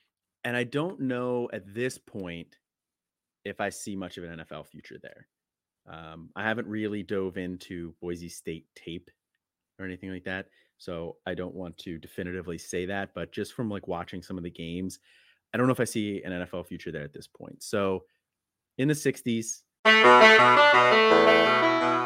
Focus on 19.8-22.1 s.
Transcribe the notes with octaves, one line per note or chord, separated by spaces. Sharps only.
A3
B2
A3
B2
D4
B2
A3
E2
A3
B2
E4
B2